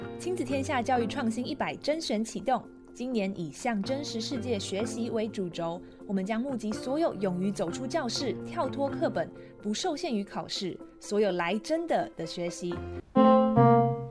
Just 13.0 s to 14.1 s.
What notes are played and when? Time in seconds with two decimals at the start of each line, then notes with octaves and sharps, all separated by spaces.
13.16 A3 C4
13.56 C3 A#3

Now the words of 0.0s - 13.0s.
亲子天下教育创新一百甄选启动。今年以向真实世界学习为主轴，我们将募集所有勇于走出教室、跳脱课本、不受限于考试、所有来真的的学习，